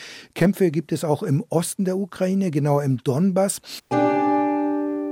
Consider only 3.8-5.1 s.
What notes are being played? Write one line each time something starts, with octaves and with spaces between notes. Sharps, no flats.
D4 G4 G#5